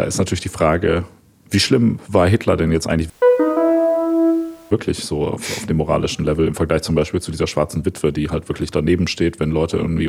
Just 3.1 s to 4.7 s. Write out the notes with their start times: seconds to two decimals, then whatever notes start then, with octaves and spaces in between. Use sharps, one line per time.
3.22 B4
3.39 D#4
3.57 E4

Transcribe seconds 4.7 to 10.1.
wirklich so auf, auf, dem moralischen Level im Vergleich zum Beispiel zu dieser schwarzen Witwe, die halt wirklich daneben steht, wenn Leute irgendwie